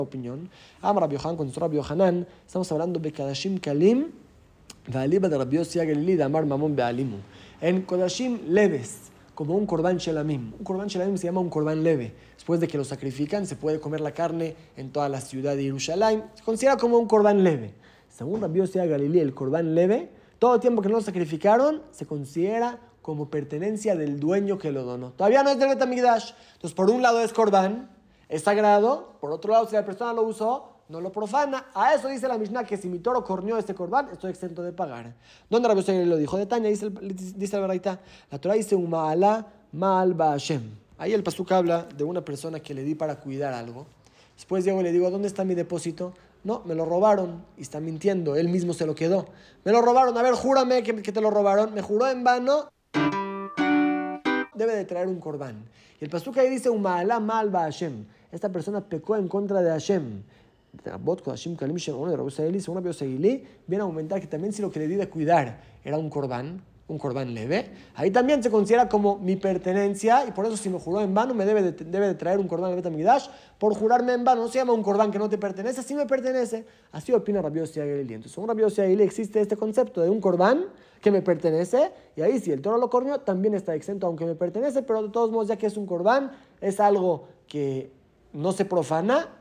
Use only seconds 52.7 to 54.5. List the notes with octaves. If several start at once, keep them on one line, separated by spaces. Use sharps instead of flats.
G2 D3 E3 G3 D4 D#4
G3
F#3 D4 F#4 F#5
C4 D#4 G4 B4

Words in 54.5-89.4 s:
debe de traer un corbán. Y el pasuk ahí dice, un ma'ala ma'al Hashem. Esta persona pecó en contra de Hashem viene a aumentar que también si lo que le di de cuidar era un corbán, un corbán leve, ahí también se considera como mi pertenencia y por eso si me juró en vano me debe de, debe de traer un corbán de Betamidash. Por jurarme en vano no se llama un corbán que no te pertenece, sí me pertenece. Así opina Rabbi Yossi Entonces, según Rabbi Yossi existe este concepto de un corbán que me pertenece y ahí si el toro lo corneó también está exento aunque me pertenece, pero de todos modos ya que es un corbán es algo que no se profana,